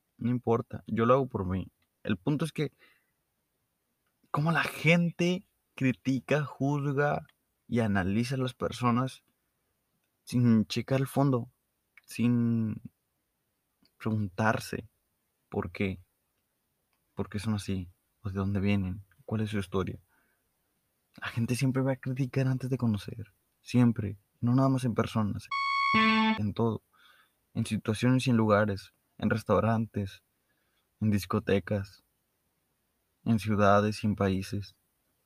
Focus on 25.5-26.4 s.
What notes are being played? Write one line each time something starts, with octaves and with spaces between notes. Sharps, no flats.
C#6
A3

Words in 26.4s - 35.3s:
en todo, en situaciones y en lugares, en restaurantes, en discotecas, en ciudades y en países.